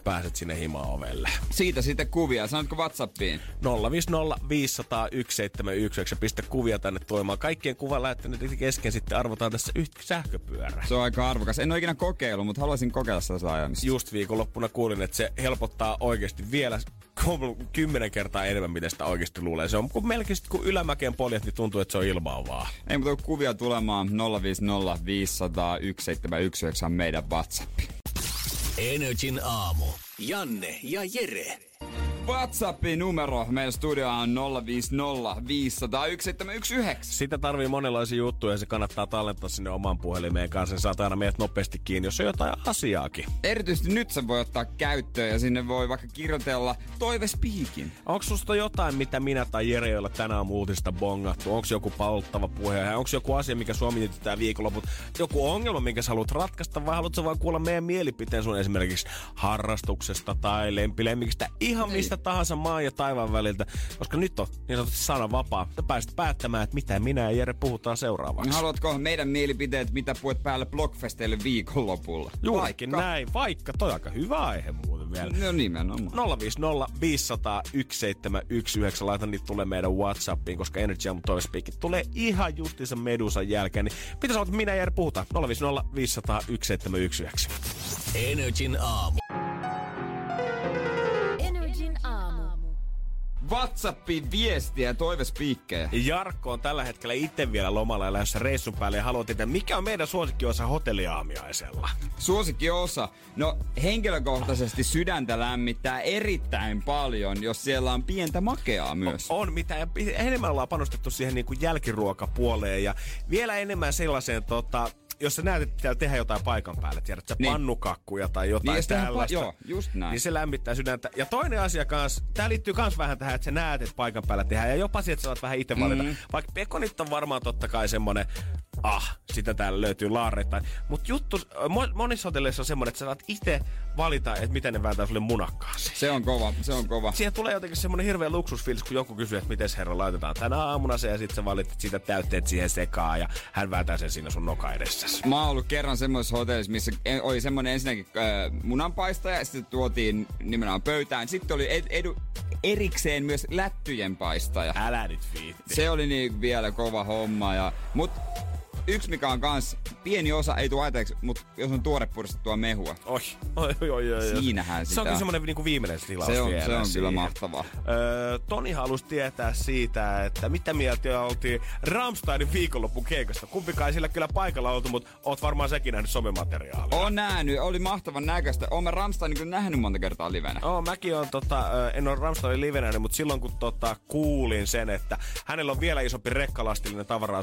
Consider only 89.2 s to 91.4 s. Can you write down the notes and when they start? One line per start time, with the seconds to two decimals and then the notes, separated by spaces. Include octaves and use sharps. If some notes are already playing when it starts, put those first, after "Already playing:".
Already playing: G#5
89.29 G#1 F#2 C#3 F3
89.63 F#5
89.96 D2 C3 F3
90.30 F5
90.38 B4
90.47 A#4
90.63 E2 C#3 F3 C5
90.75 B4
90.85 A#4
90.97 A#4
91.05 A4
91.14 G#4
91.22 G4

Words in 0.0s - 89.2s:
pääset sinne himaovelle. Siitä sitten kuvia. Sanotko Whatsappiin? 050 Pistä kuvia tänne toimaan. Kaikkien kuvan lähettäneet kesken sitten arvotaan tässä yhtä sähköpyörä. Se on aika arvokas. En ole ikinä kokeillut, mutta haluaisin kokeilla sitä ajamista. Just viikonloppuna kuulin, että se helpottaa oikeasti vielä kymmenen kertaa enemmän, mitä sitä oikeasti luulee. Se on kun melkein sit, kun ylämäkeen poljet, niin tuntuu, että se on ilmaa vaan. Ei muuta kuvia tulemaan 050 500 119 meidän WhatsApp. Energin aamu. Janne ja Jere. WhatsAppin numero meidän studio on 050 500 1719. Sitä tarvii monenlaisia juttuja ja se kannattaa tallentaa sinne oman puhelimeen kanssa. Saat aina meidät nopeasti kiinni, jos on jotain asiaakin. Erityisesti nyt se voi ottaa käyttöön ja sinne voi vaikka kirjoitella toivespiikin. Onko susta jotain, mitä minä tai Jere ei ole tänään uutista bongattu? Onko joku palttava puhe? Onko joku asia, mikä Suomi mietitään viikonloput? Joku ongelma, minkä sä haluat ratkaista vai haluatko vaan kuulla meidän mielipiteen sun esimerkiksi harrastuksesta tai lempilemmikistä? Ihan Niin. Mistä tahansa maan ja taivaan väliltä. Koska nyt on niin sanotusti sana vapaa. Sä pääset päättämään, että mitä minä ja Jere puhutaan seuraavaksi. Haluatko meidän mielipiteet, mitä puet päälle Blockfesteille viikonlopulla? Juurikin Vaikka- näin, vaikka toi aika hyvä aihe muuten vielä. No nimenomaan. 050 500 1719. Laita niitä tulee meidän Whatsappiin, koska Energy Aamu Toivespiikit tulee ihan justiinsa Medusan jälkeen. Niin mitä sanot, minä ja Jere puhutaan? 050 500 1719. Energin aamu.